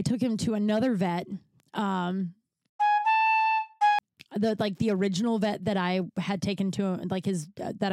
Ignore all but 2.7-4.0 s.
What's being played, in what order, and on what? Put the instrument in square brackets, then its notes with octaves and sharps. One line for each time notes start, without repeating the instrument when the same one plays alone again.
[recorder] G#5
A5
G#5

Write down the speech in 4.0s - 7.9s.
the like the original vet that I had taken to him, like his uh, that